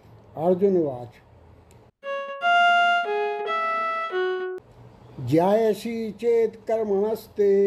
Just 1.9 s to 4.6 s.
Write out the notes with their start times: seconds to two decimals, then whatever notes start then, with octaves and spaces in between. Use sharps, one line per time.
2.04 C#5
2.42 F5
3.06 G#4
3.47 E5
4.12 F#4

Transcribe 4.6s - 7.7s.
ज्यायसी चेत कर्मणस्ते